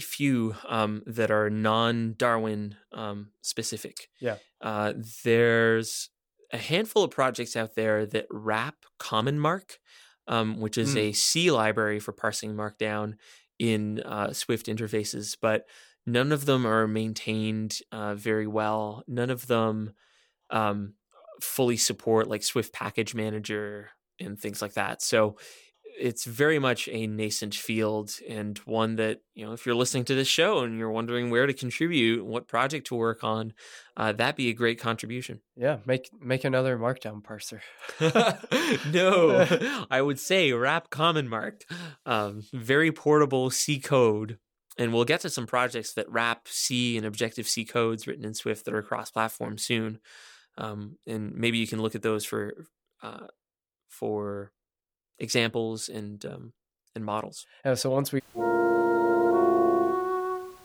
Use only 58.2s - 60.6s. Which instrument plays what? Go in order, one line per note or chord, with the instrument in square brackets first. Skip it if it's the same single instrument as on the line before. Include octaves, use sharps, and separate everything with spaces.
[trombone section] C#2 A2 F4 [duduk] A#4
[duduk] F#4